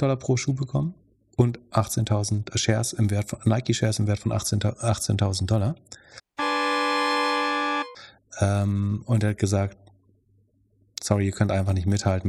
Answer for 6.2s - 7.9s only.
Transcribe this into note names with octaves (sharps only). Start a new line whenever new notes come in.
D4 B4 G#5 A5 C6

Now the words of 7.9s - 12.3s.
Ähm, und er hat gesagt, sorry, ihr könnt einfach nicht mithalten